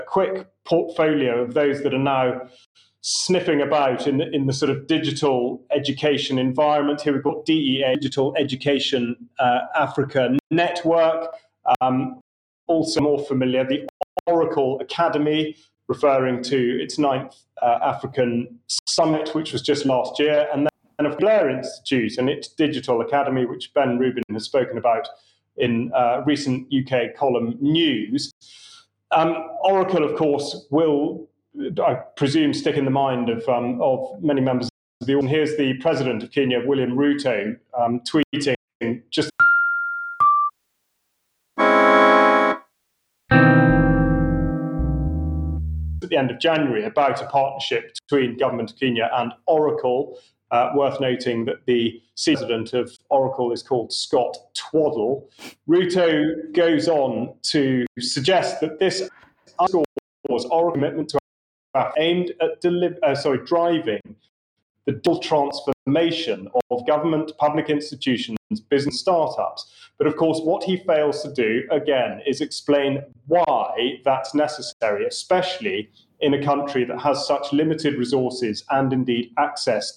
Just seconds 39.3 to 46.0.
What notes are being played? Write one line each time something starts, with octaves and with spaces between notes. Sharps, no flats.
F6
D6
G#3 C4 C#4 E4 C#6
B2 D#3 E3 B3 C4
F1 F2 A2
B1 D3
D#2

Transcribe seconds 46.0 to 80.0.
at the end of January about a partnership between government of Kenya and Oracle. Uh, worth noting that the president of Oracle is called Scott Twaddle. Ruto goes on to suggest that this underscores Oracle's commitment to aimed at deli- uh, sorry, driving the digital transformation of government, public institutions, business startups. But of course, what he fails to do, again, is explain why that's necessary, especially in a country that has such limited resources and indeed access